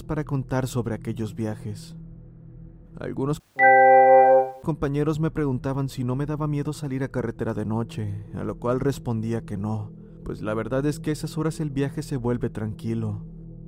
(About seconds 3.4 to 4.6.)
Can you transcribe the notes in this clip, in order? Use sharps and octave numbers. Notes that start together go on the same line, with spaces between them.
C3 G5 G6 B6